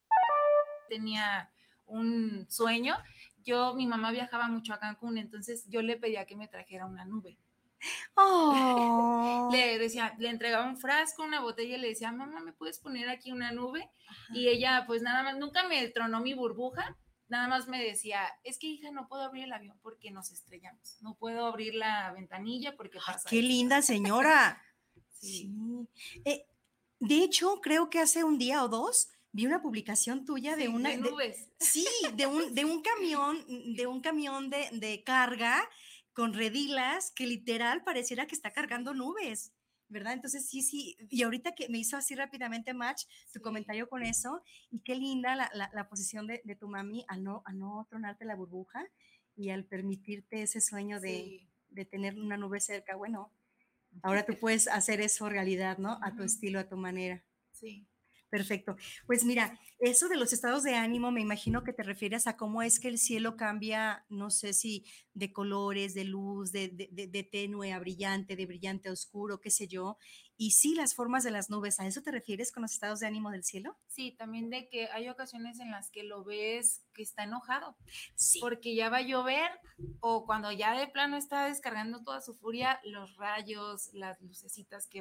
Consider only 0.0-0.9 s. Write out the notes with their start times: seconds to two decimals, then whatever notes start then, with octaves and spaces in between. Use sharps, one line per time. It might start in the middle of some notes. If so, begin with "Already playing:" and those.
0.11 A5
0.17 F#5
0.23 A#5
0.29 D5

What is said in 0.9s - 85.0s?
tenía un sueño, yo, mi mamá viajaba mucho a Cancún, entonces yo le pedía que me trajera una nube. Oh. le decía, le entregaba un frasco, una botella y le decía, mamá, ¿me puedes poner aquí una nube? Ajá. Y ella, pues nada más, nunca me tronó mi burbuja, nada más me decía, es que hija, no puedo abrir el avión porque nos estrellamos, no puedo abrir la ventanilla porque pasa. ¡Qué esto. linda señora! sí. sí. Eh, de hecho, creo que hace un día o dos vi una publicación tuya de una de nubes. De, sí, de un, de un camión, de un camión de, de carga con redilas que literal pareciera que está cargando nubes, ¿verdad? Entonces sí, sí, y ahorita que me hizo así rápidamente match tu sí. comentario con eso, y qué linda la, la, la posición de, de, tu mami al no, a no tronarte la burbuja y al permitirte ese sueño de, sí. de tener una nube cerca. Bueno, ahora tú puedes hacer eso realidad, ¿no? A tu estilo, a tu manera. Sí. Perfecto. Pues mira, eso de los estados de ánimo, me imagino que te refieres a cómo es que el cielo cambia, no sé si de colores, de luz, de, de, de, de tenue a brillante, de brillante a oscuro, qué sé yo. Y sí, las formas de las nubes, ¿a eso te refieres con los estados de ánimo del cielo? Sí, también de que hay ocasiones en las que lo ves que está enojado, sí. porque ya va a llover o cuando ya de plano está descargando toda su furia, los rayos, las lucecitas que